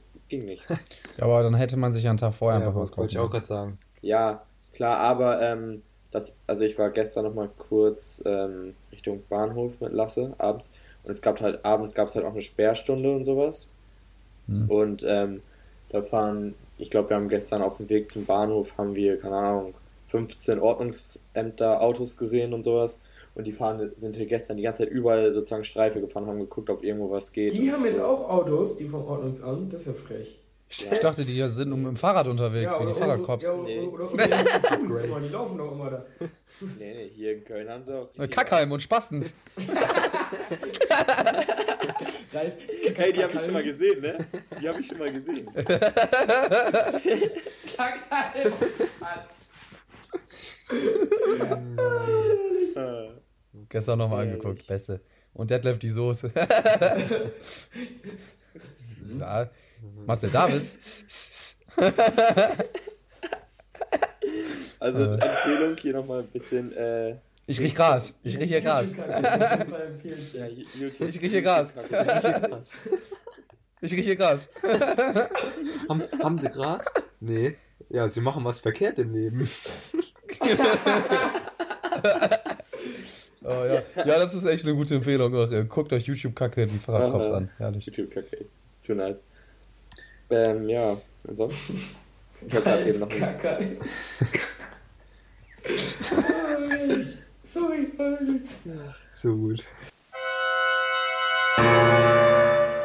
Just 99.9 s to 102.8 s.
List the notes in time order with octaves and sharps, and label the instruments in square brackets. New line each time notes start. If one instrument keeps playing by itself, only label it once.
[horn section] C5 E5 F#5
[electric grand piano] D2 A#2 [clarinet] D5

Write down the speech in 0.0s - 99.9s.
ging nicht. Ja, aber dann hätte man sich einen Tag vorher einfach was wollte kaufen. ich auch gerade sagen. Ja, klar, aber ähm, das, also ich war gestern noch mal kurz ähm, Richtung Bahnhof mit Lasse abends und es gab halt abends gab es halt auch eine Sperrstunde und sowas Hm. und ähm, da fahren, ich glaube, wir haben gestern auf dem Weg zum Bahnhof haben wir keine Ahnung 15 Ordnungsämter Autos gesehen und sowas und die fahren sind hier gestern die ganze Zeit überall sozusagen Streife gefahren, haben geguckt, ob irgendwo was geht. Die haben und jetzt so. auch Autos, die vom Ordnungsamt, das ist ja frech. Ja. Ich dachte, die sind um, im Fahrrad unterwegs, wie die Fahrradcops. Ja, Nee. oder, oder, oder, die laufen doch immer da. Nee, nee, hier in Köln haben sie auch Kackheim und Spastens. Ralf, Hey, die habe ich schon mal gesehen, ne? Die habe ich schon mal gesehen. Kackheim. Äh, Gestern nochmal angeguckt, beste. Und Detlef die Soße. ja. Marcel Davis. Also Äh. Empfehlung hier nochmal ein bisschen. Äh, Ich riech Gras. Ich riech hier Gras. Ich rieche Gras. Ich riech hier Gras. Haben, haben sie Gras? Nee. Ja, sie machen was verkehrt im Leben. Oh, ja. ja, das ist echt eine gute Empfehlung. Auch, äh, Guckt euch YouTube-Kacke die Fahrradcops Aha. an. Herrlich. YouTube kacke. Zu nice. Ähm, ja, ansonsten. Ich habe gerade eben noch einen, Kackheim. Sorry, sorry. So gut.